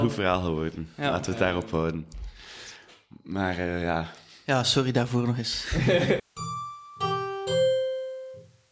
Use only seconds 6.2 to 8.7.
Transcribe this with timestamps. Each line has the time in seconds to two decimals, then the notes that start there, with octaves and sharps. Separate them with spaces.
6.37 D6
7.01 G4
7.47 C5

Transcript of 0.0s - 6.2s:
een goed verhaal geworden. Ja. Laten we het daarop houden. Maar eh, ja, Ja, sorry daarvoor nog eens.